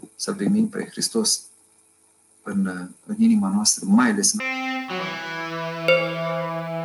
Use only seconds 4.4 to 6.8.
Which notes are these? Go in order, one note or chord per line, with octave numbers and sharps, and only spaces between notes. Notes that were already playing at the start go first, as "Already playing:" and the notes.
Already playing: C4
F#3
E3
C5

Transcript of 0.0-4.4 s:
să primim pe Hristos în, în inima noastră, mai ales în